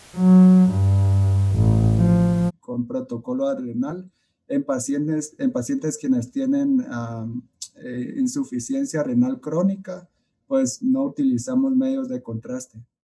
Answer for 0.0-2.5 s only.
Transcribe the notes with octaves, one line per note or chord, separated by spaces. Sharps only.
F#3
G2
A1
F3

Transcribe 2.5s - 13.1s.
con, protocolo adrenal en pacientes, en pacientes quienes tienen eh, insuficiencia renal crónica, pues no utilizamos medios de contraste.